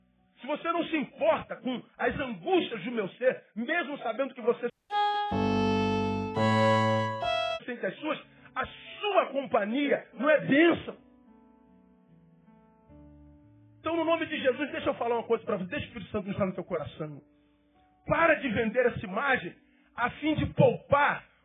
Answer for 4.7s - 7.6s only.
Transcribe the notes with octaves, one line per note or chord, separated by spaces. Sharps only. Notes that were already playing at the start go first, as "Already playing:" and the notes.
G#4
G1 A4
A2 C#5 B5
E5 F5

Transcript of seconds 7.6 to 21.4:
sente as suas, a sua companhia não é bênção. Então, no nome de Jesus, deixa eu falar uma coisa para você. Deixa o Espírito Santo estar no teu coração. Para de vender essa imagem a fim de poupar